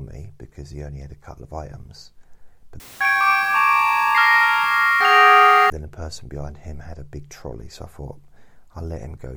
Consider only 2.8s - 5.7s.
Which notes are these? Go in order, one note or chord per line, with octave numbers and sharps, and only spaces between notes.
G5 C#6 G#6 D7
D6
A5 A#5 C#6
F6 A#6 C7
G#4 F#5 G5 A#6 F7